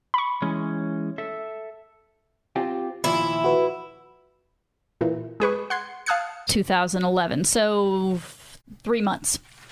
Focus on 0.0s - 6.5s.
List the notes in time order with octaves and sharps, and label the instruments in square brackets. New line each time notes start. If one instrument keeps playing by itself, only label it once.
[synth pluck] B5 C#6
[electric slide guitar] E3 G#3 C#4
A4 E5
[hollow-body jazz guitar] C4 F4 G4
[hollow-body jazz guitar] D#2 A#2 F3 [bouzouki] E4
[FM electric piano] F#4 B4
[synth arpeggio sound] A#2 E3
G#3 G#4 B4 C#6
F#5 C6 G#6
F5 A5 D#6 F#6 G#6 C#7